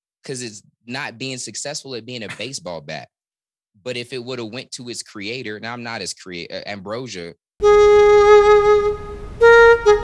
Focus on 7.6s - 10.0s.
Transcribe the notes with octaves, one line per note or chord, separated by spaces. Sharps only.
G#4
A#4
G#4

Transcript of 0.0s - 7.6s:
because it's not being successful at being a baseball bat. But if it would have went to its creator, now I'm not as creator. Ambrosia